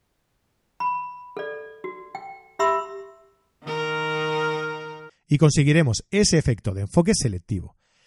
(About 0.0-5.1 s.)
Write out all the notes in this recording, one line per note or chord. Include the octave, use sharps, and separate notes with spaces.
B5
A4 D5
F#4
G5
G4 E5 B5 C6 E6
D#3 A#4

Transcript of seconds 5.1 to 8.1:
y conseguiremos ese efecto de enfoque selectivo.